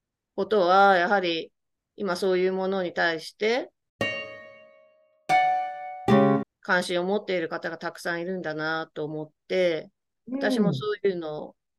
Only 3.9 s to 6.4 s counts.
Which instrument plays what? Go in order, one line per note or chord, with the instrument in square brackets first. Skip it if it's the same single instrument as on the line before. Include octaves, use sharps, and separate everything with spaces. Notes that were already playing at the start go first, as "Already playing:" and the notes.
[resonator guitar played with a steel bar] C#5 [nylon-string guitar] D#5
[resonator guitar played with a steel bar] D5 F#5
[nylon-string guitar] C#3 G#3 G4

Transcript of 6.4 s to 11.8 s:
関心を持っている方がたくさんいるんだなと思って、私もそういうのを